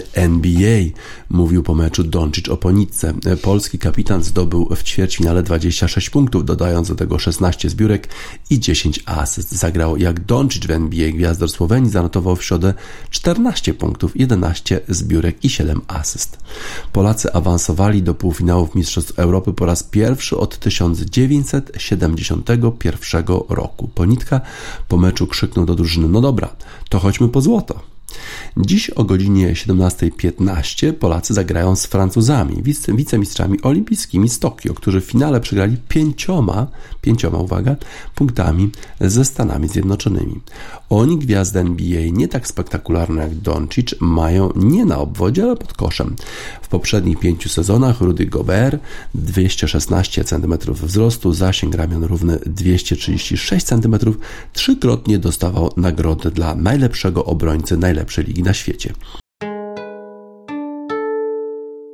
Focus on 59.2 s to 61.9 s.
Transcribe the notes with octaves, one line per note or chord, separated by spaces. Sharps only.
G#3
B4
D4
A4